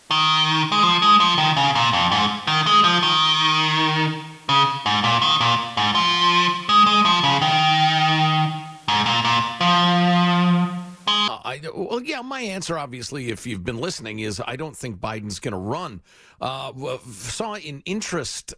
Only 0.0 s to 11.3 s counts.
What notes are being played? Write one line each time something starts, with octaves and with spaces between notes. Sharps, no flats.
D#3
G#3
F3
G#3
F3
D#3
C#3
A#2
F2
G#2
D#3
G#3
F3
D#3
C#3
G#2
A#2
D#3
A#2
G#2
F3
G#3
G#3
F3
C#3
D#3
G#2
A#2
A#2
F3
G#3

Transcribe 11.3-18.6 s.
I, well, yeah. My answer, obviously, if you've been listening, is I don't think Biden's going to run. Uh, saw in interest.